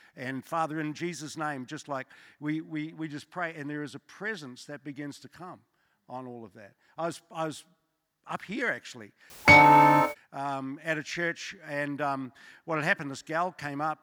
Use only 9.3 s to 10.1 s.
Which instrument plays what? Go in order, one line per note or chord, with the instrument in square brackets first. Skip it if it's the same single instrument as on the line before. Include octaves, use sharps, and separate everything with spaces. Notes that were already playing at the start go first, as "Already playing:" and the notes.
[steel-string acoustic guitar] D3 [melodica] C4 D#4 A4 [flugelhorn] A5 [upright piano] C#7